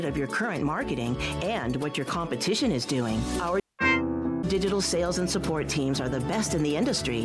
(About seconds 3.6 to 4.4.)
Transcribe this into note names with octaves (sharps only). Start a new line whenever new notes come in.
E2 C3 E3 A#4 C5
C3 E3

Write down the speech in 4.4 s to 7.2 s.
digital sales and support teams are the best in the industry